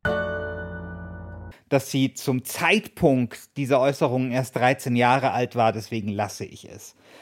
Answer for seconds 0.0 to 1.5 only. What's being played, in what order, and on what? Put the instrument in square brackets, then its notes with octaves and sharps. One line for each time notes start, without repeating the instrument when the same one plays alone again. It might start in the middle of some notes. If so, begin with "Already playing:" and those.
[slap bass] A1 F2 F3 [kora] A3 D#4 F#4 [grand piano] D5 [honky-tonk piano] F#6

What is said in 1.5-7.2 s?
dass sie zum Zeitpunkt dieser Äußerungen erst 13 Jahre alt war, deswegen lasse ich es.